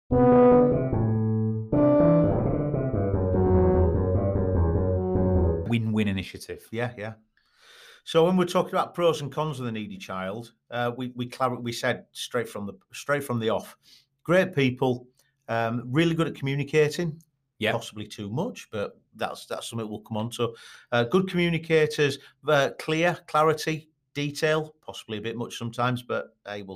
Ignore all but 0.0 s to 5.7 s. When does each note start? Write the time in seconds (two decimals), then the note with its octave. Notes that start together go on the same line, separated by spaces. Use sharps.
0.12 C3 B3
0.32 C3
0.51 D3
0.72 C3
0.92 A2
1.73 C3 D4
2.00 E3
2.24 G2
2.31 A2
2.38 B2
2.45 C3
2.53 D3
2.74 C3
2.93 G2
3.13 F#2
3.34 F#2 F#3
3.46 F#2
3.54 E2
3.74 E2
3.94 F#2
4.15 G2
4.35 F#2
4.55 E2
4.75 F#2
4.95 F#3
5.15 F#2
5.35 E2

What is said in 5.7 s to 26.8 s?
win-win initiative. Yeah, yeah. So when we're talking about pros and cons of the needy child, uh, we we clar- we said straight from the straight from the off, great people, um, really good at communicating. Yeah. possibly too much, but that's that's something we'll come on to. Uh, good communicators, uh, clear, clarity, detail, possibly a bit much sometimes, but hey, we'll